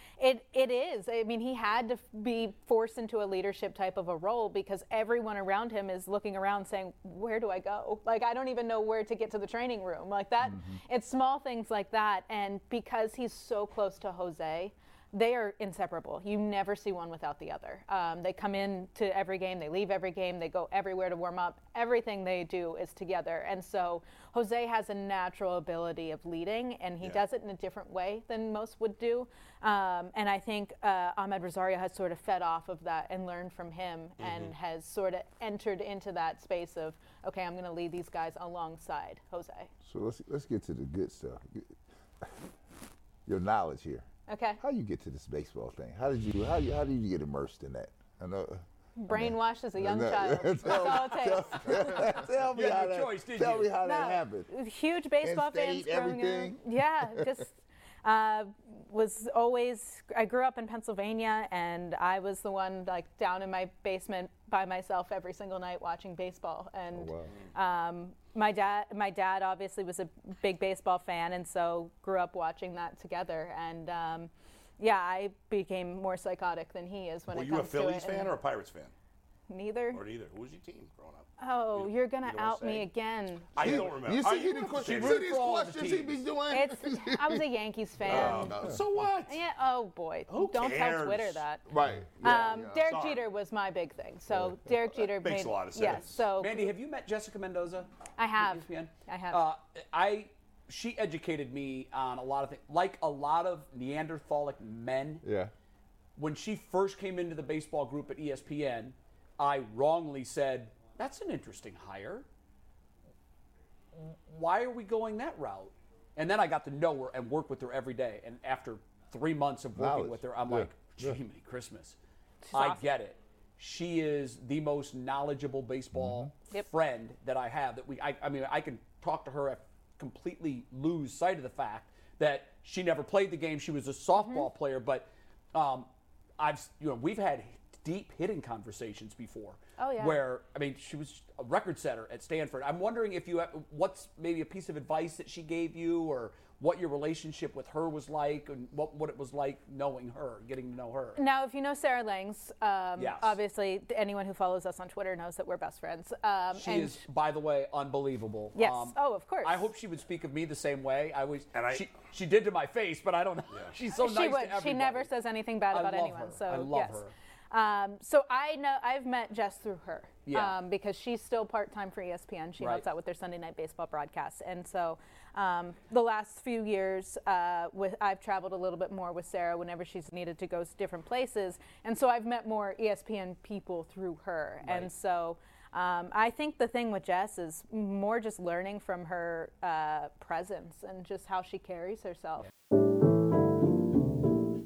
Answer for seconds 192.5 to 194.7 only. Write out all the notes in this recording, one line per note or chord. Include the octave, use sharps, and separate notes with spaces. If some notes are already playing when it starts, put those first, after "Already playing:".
A2 G3 D4 G4
A2 E3 A3
G2 D3 A3 E4 A4
G2 F3 A#3 E4
E1 D2 C3
A#1 A#2 A3 E4 G4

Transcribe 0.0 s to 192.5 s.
it, it is. I mean, he had to be forced into a leadership type of a role because everyone around him is looking around saying, Where do I go? Like, I don't even know where to get to the training room. Like that. Mm-hmm. It's small things like that. And because he's so close to Jose, they are inseparable. You never see one without the other. Um, they come in to every game, they leave every game, they go everywhere to warm up. Everything they do is together. And so Jose has a natural ability of leading, and he Yeah. does it in a different way than most would do. Um, and I think uh, Amed Rosario has sort of fed off of that and learned from him and has sort of entered into that space of, okay, I'm going to lead these guys alongside Jose. So let's let's get to the good stuff. Your knowledge here. Okay. How you get to this baseball thing? How did you how you how did you get immersed in that? I know. Brainwashed as a young No, child. That's tell- all it takes. tell me You had how that. choice, tell you? me how No, that happened. Huge baseball In-state, fans growing up. Yeah, just uh, was always. I grew up in Pennsylvania, and I was the one like down in my basement by myself every single night watching baseball. And Oh, um, my dad, my dad obviously was a big baseball fan, and so grew up watching that together. And um, yeah, I became more psychotic than he is when Were it Were you a comes to Phillies fan or a Pirates fan? Neither. Or neither. Who was your team growing up? Oh, you're gonna you don't out me again. I don't remember. You see, he didn't have to question. You that. see root these for all the questions he be doing. It's. I was a Yankees fan. No. So what? Yeah. Oh boy. Who Don't tell? Twitter that. Right. Yeah, Um, yeah. Derek Sorry. Jeter was my big thing. So Derek Jeter makes made, a lot of sense. Yes. So Mandy, have you met Jessica Mendoza? I have. ESPN? I have. Uh, I she educated me on a lot of things, like a lot of Neanderthalic men. Yeah. When she first came into the baseball group at ESPN, I wrongly said, "That's an interesting hire. Why are we going that route?" And then I got to know her and work with her every day. And after three months of working Knowledge. with her, I'm Yeah. like, Yeah. "Jiminy Christmas!" I awesome. get it. She is the most knowledgeable baseball Mm-hmm. Yep. friend that I have. That we, I, I mean, I can talk to her and completely lose sight of the fact that she never played the game. She was a softball Mm-hmm. player, but um, I've, you know, we've had deep hitting conversations before. Oh, yeah. Where I mean, she was a record setter at Stanford. I'm wondering if you have, what's maybe a piece of advice that she gave you, or what your relationship with her was like, and what what it was like knowing her, getting to know her. Now, if you know Sarah Langs, um, Yes. obviously anyone who follows us on Twitter knows that we're best friends. Um, She and is, by the way, unbelievable. Um, Yes. Oh, of course. I hope she would speak of me the same way. I was, And I- she, she did to my face, but I don't know. She's so she nice would. to everybody. She never says anything bad I about love anyone. her. So I love yes. her. Um, so I know I've met Jess through her. Yeah. Um, because she's still part time for ESPN. She Right. helps out with their Sunday night baseball broadcasts, and so um, the last few years, uh, with I've traveled a little bit more with Sarah whenever she's needed to go to different places, and so I've met more ESPN people through her, and so. Um, I think the thing with Jess is more just learning from her uh, presence and just how she carries herself.